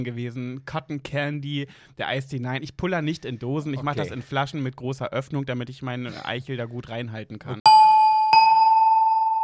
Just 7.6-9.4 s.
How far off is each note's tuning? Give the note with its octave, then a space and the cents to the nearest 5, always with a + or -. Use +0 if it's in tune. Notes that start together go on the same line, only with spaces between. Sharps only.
A5 -25
A5 +15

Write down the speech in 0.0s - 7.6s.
gewesen. Cotton Candy, der Eistee, nein, ich puller nicht in Dosen, ich mache Okay. das in Flaschen mit großer Öffnung, damit ich meine Eichel da gut reinhalten kann.